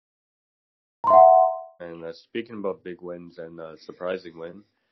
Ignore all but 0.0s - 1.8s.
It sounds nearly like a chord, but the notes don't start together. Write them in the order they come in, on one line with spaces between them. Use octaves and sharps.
A#5 C6 E5 F#5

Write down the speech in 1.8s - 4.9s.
And uh, speaking about big wins and uh, surprising win,